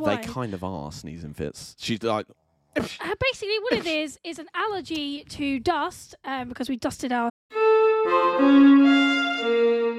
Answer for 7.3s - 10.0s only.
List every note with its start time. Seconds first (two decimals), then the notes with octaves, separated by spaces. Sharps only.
7.53 A4
8.05 F3 C5
8.36 C#4
8.83 F5
9.40 A#3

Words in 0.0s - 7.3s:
why. They kind of are sneezing fits. She's like, Uh, basically, what it is is an allergy to dust um, because we dusted our